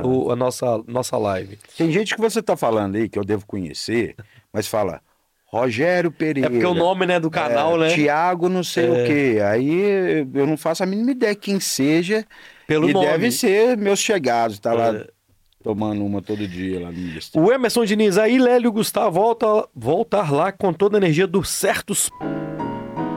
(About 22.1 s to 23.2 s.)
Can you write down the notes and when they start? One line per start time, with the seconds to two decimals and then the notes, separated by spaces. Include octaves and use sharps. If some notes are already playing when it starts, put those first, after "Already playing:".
Already playing: B5
22.21 D#3 G#3 C#4 E4
22.59 A#2 G#3 C#4 A#5
22.96 E3 G#3 B3 D#4 A#5